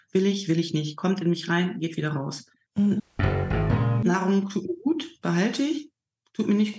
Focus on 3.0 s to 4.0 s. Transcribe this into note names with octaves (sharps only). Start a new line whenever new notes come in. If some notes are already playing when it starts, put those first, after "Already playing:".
F#1 F#2
G#1 A2
A#2 C#3 F#3 G#3